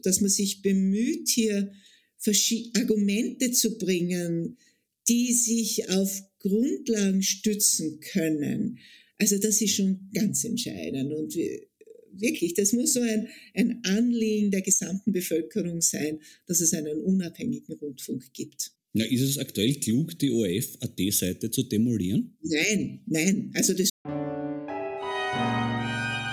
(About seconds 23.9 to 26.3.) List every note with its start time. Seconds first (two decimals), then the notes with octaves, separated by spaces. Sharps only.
24.05 D3 C#4 D4
24.68 G4 E5 G#5
25.02 G4 D#5 F#5 B5 D#6
25.33 C#2 A#2
25.81 G5 D#6 F#6